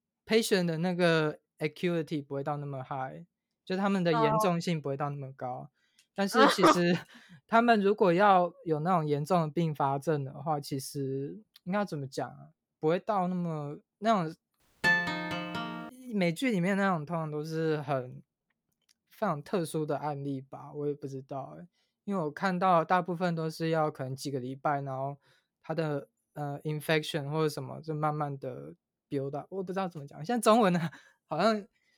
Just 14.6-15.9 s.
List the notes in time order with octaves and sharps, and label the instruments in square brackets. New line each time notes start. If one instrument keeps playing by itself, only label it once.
[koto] F3 A5
D#4
F3
A#3